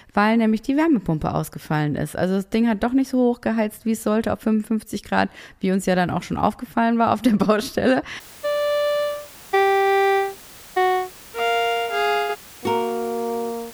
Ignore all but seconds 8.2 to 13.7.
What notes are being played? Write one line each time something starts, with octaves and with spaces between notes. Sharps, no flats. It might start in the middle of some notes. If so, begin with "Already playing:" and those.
D5
G4
F#4
A#4 F5
G#4 F5
A#3 F#4 A#4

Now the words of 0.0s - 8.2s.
weil nämlich die Wärmepumpe ausgefallen ist. Also das Ding hat doch nicht so hoch geheizt, wie es sollte, auf 55 Grad, wie uns ja dann auch schon aufgefallen war auf der Baustelle.